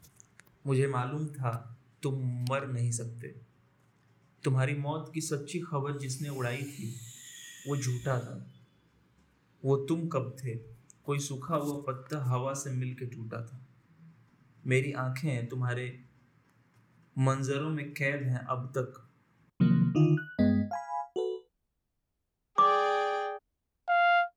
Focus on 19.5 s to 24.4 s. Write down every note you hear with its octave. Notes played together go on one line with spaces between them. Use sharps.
C3 D#3 F3 F#3 A#3
D3 D#3 D#4 F4
F#6
G2 G#3 B3 D#5
F5 G#5 B5
F#4 A4 B4
G#4 D5 G5 D6
F5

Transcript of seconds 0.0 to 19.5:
मुझे मालूम था तुम मर नहीं सकते। तुम्हारी मौत की सच्ची खबर जिसने उड़ाई थी, वो झूठा था। वो तुम कब थे? कोई सूखा हुआ पत्ता हवा से मिल के टूटा था। मेरी आँखें तुम्हारे मंजरों में कैद हैं। अब तक